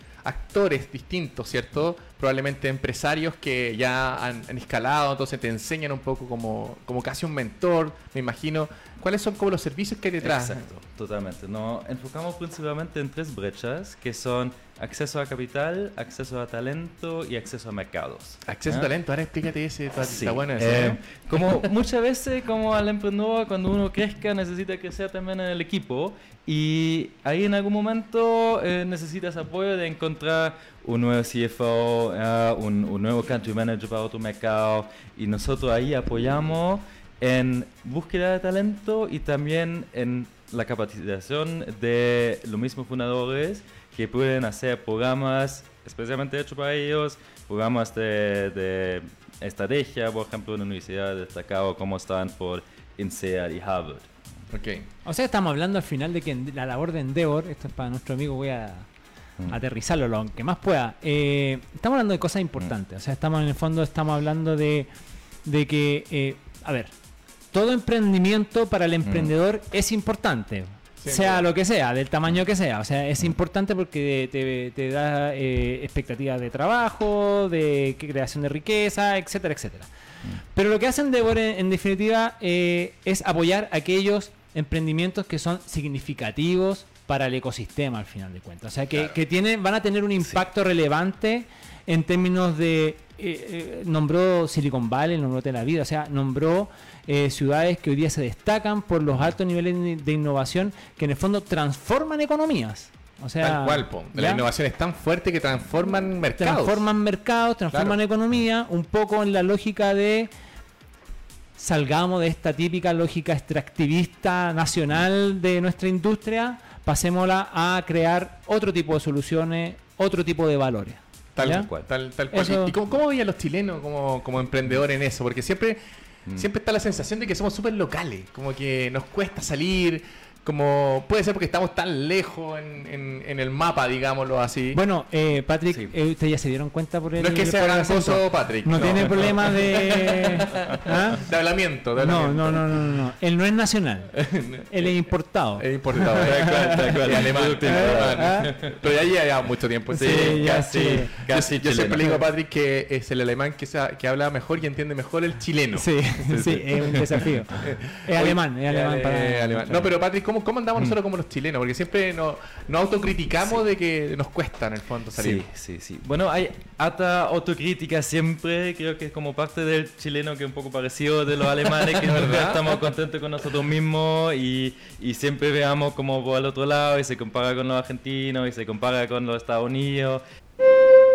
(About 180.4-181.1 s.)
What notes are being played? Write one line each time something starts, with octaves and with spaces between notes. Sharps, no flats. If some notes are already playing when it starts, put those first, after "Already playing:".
C5